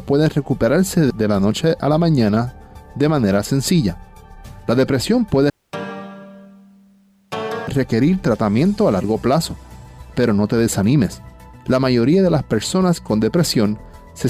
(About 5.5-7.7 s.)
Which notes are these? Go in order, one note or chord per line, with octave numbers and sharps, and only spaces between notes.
G3 A#3
F#3 A3
A#3